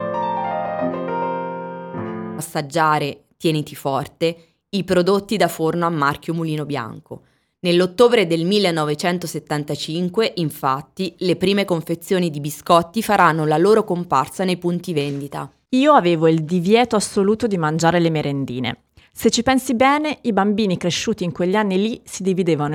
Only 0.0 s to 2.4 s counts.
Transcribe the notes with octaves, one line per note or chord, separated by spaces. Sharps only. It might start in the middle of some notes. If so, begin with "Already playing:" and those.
Already playing: A2 F3 C5 D5
A#5
A5
G5
F5
D#5
D#5
C3 F3 D#5
C5
A#4
C5
A2 F3